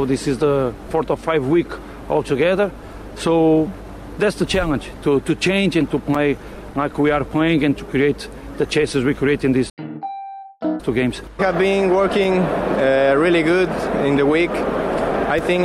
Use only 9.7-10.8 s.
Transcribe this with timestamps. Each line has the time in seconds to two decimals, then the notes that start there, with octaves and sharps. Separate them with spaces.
9.79 A#2 D3 D#3
10.03 G5
10.62 F#2 B3 D#4 E5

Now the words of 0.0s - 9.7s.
this is the fourth or five week all together so that's the challenge to, to change and to play like we are playing and to create the chances we create in these